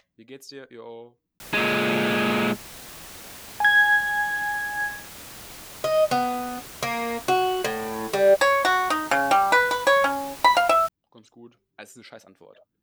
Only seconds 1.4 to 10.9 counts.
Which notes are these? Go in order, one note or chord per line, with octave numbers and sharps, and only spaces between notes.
A#2 G#3
G#5 G#6
D#5
B3
A#3
F#4
A2
G3
C#5
F#4
D#4
C#3
G3
B4
B4
C#5
C#4
B5
F5
E5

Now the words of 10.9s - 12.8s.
ganz gut. Also, das ist eine scheiß Antwort.